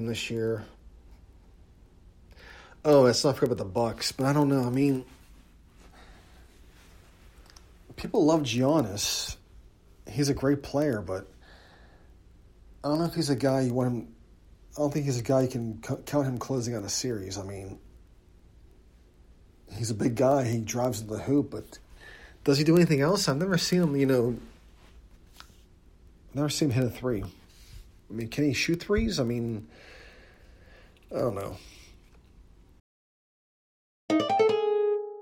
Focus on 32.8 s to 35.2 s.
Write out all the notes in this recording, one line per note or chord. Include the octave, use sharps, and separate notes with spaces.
D#4
D5
G5
A4
G#4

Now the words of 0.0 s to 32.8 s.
this year. Oh, let's not forget about the Bucks, but I don't know. I mean, people love Giannis. He's a great player, but I don't know if he's a guy you want him. I don't think he's a guy you can count him closing on a series. I mean, he's a big guy. He drives to the hoop, but does he do anything else? I've never seen him. You know, I've never seen him hit a three. I mean, can he shoot threes? I mean, I don't know.